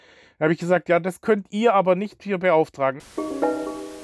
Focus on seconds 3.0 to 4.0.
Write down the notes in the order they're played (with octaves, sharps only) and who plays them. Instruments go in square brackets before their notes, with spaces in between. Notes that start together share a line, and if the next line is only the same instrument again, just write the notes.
[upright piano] D#4 [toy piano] G4
[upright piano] C#4
[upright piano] D#4 [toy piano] B4 E5 G#5
[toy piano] G4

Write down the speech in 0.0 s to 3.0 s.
Da habe ich gesagt, ja, das könnt ihr aber nicht hier beauftragen.